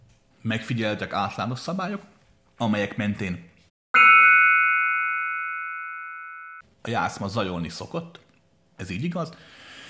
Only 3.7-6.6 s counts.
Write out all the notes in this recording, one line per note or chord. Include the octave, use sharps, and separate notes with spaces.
E6 F#6 C7 C#7 D#7 F7